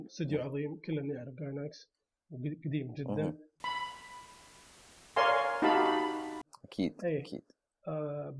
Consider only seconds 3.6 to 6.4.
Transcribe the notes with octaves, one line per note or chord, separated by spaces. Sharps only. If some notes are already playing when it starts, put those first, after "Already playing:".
B5
A#4 C#5 D5 F5 G#5 C6
D#4 F#4 G4 F5 A5 B5
B5